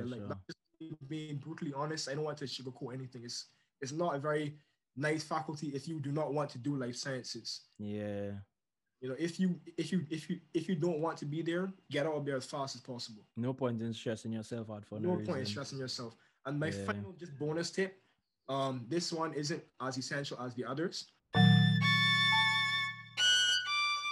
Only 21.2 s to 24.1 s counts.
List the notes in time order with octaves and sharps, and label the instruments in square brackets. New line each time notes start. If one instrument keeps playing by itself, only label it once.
[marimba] A#2 D#3 F#3 [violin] A6
[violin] C#6 A6
[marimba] A5
[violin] F#6 G6
D6